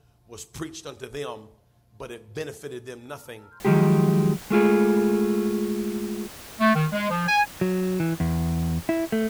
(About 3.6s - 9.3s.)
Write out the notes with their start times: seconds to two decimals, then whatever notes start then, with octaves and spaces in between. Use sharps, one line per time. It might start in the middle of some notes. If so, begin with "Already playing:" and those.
3.65 D#3 F3 F#3 G#3 G4
4.50 G#3 A3 F4 G#4
6.60 A3
6.75 D#3
6.93 G#3
7.10 F3
7.28 G#5
7.61 F#3
8.00 E3
8.20 E2
8.89 E4
9.12 A3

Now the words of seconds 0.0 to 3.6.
was preached unto them, but it benefited them nothing,